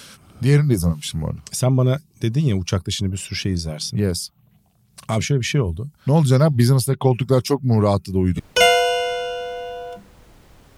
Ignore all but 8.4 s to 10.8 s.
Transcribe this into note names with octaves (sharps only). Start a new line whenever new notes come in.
B4 F5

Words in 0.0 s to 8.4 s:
Diğerini de izlememiştim bu arada. Sen bana dedin ya uçakta şimdi bir sürü şey izlersin. Yes. Abi şöyle bir şey oldu. Ne oldu Cenab? Business'taki koltuklar çok mu rahattı da?